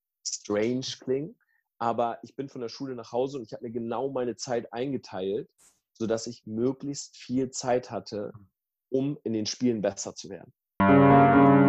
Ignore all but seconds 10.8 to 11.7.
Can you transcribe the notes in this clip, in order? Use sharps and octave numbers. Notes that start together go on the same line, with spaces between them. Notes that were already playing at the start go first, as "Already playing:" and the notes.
Already playing: G2
C#3
A#3
C#3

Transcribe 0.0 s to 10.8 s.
strange klingen, aber ich bin von der Schule nach Hause und ich habe mir genau meine Zeit eingeteilt, sodass ich möglichst viel Zeit hatte, um in den Spielen besser zu werden.